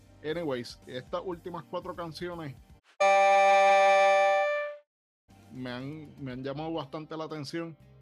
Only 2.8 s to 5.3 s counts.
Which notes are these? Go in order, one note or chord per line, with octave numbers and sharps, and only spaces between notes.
D5 G5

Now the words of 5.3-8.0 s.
me han, me han llamado bastante la atención.